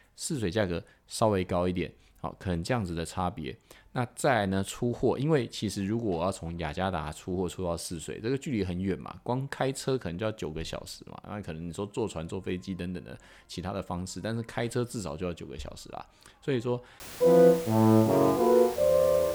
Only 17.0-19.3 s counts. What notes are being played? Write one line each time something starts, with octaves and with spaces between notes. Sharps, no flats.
E3 F3 C4 B4
A2
F#2 A2 C#3
A#3 F4 F#4 A4 B4
E2 C5 D5